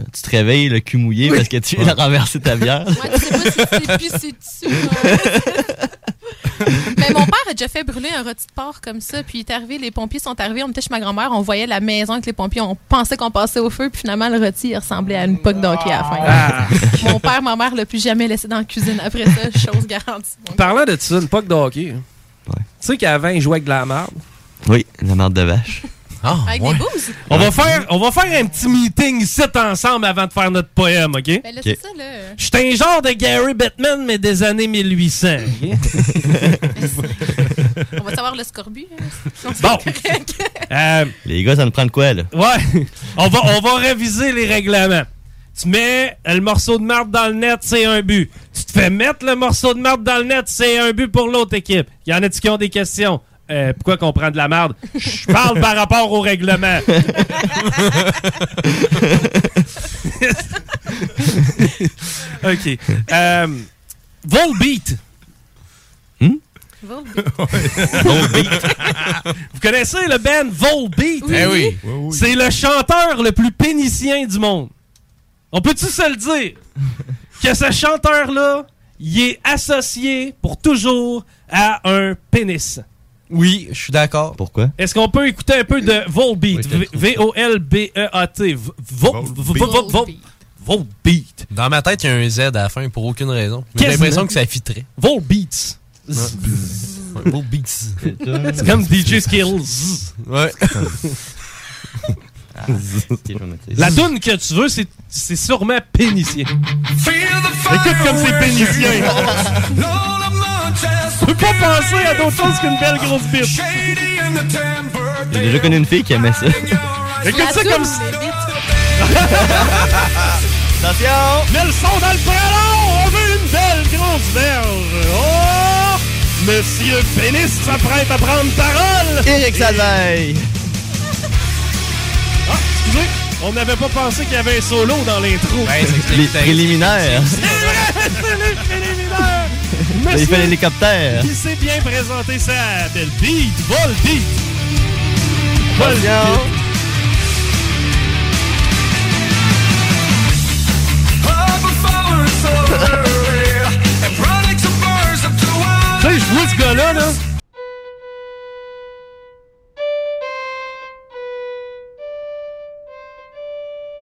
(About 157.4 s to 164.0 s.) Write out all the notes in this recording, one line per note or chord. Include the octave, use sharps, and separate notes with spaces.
B4
B4
D5
C5
B4
D5
C5
D5